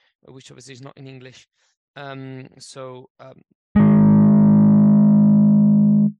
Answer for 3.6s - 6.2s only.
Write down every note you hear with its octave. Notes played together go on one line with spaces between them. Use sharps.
D#3 G#3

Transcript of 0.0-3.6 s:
which obviously is not in English. Um, so, um,